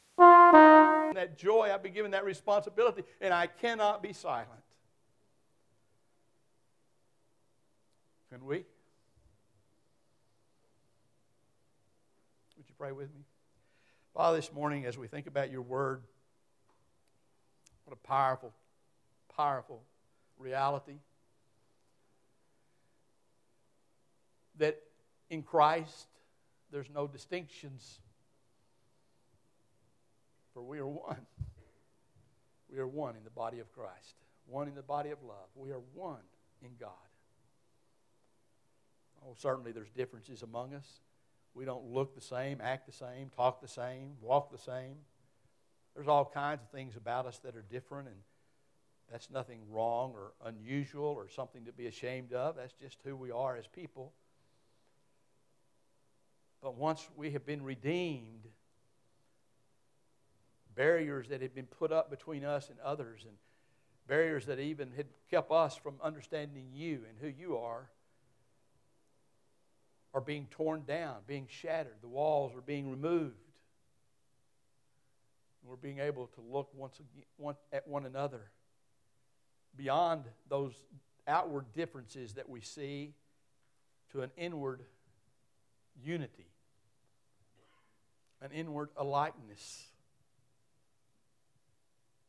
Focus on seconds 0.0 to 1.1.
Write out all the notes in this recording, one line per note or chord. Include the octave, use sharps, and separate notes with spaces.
F4
D#4